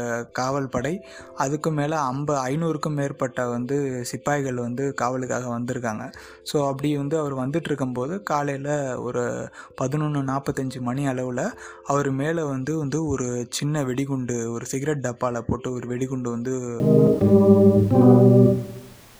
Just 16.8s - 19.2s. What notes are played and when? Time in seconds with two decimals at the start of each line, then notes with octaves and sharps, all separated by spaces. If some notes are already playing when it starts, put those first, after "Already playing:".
Already playing: C3 D#3 G#3
17.21 G#2 G3
17.91 B2 G3 C4
18.01 B3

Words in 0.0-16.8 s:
காவல் படை அதுக்கும் மேலே ஐம்ப ஐநூறுக்கும் மேற்பட்ட வந்து சிப்பாய்கள் வந்து காவலுக்காக வந்திருக்காங்க. ஸோ அப்படி வந்து அவர் வந்துட்டு இருக்கும்போது காலையில் ஒரு பதினொன்று நாற்பத்தஞ்சு மணி அளவில் அவர் மேலே வந்து வந்து ஒரு சின்ன வெடிகுண்டு ஒரு சிகரெட் டப்பாவில் போட்டு ஒரு வெடிகுண்டு வந்து